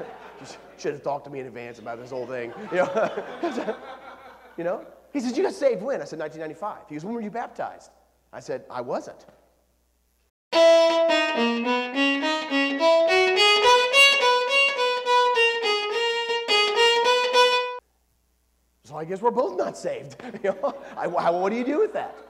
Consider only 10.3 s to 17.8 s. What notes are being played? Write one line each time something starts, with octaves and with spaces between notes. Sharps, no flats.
E4
D#4
A#3
B3
C#4
D#4
C#4
E4
F#4
G#4
B4
C#5
B4
C#5
B4
B4
A#4
G#4
A#4
G#4
A#4
B4
B4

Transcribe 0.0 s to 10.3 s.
You should have talked to me in advance about this whole thing. You know? He said, You got saved when? I said, 1995. He goes, When were you baptized? I said, I wasn't.